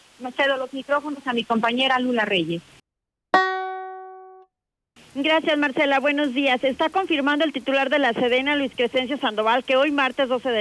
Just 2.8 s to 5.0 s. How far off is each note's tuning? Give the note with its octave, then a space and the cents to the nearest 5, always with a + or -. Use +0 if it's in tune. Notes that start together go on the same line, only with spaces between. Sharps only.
F#4 +30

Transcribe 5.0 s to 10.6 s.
Gracias, Marcela. Buenos días. Está confirmando el titular de la Sedena, Luis Crescencio Sandoval, que hoy, martes 12 de